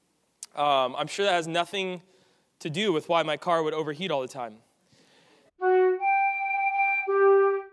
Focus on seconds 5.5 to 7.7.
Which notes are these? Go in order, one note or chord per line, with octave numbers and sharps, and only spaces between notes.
F#4
G5
G5
G4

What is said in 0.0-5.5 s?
Um, I'm sure that has nothing to do with why my car would overheat all the time.